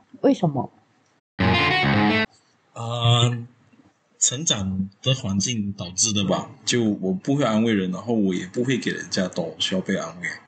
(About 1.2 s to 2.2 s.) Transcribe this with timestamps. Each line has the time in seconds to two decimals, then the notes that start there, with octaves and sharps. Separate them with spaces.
1.40 F#2 A#2
1.54 D3 F4
1.71 F#4
1.83 C#2
1.95 G#2
2.09 A3